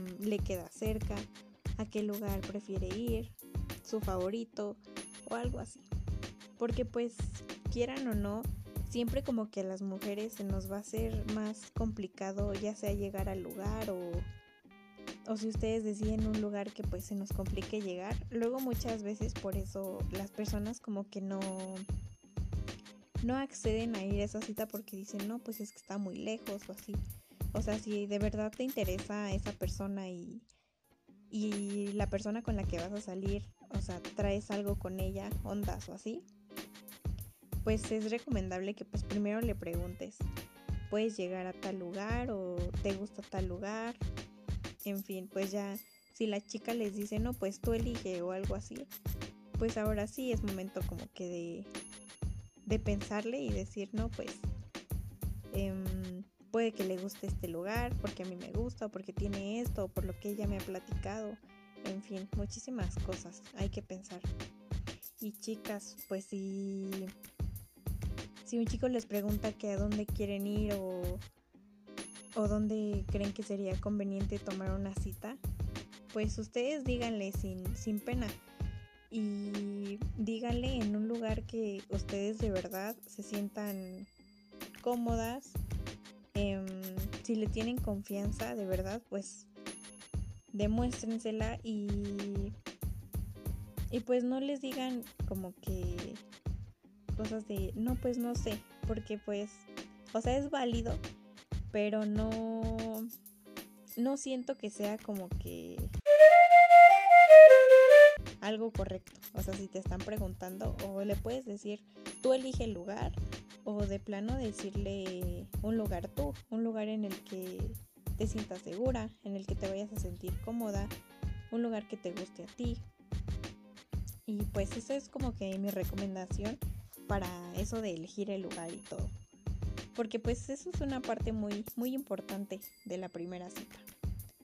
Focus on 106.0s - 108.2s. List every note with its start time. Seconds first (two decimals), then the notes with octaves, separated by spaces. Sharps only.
106.07 D5
106.19 D#5
106.30 F5
106.50 F5
106.69 F5
106.90 G5
107.09 F5
107.29 D#5
107.49 C5
107.69 C5
107.89 D5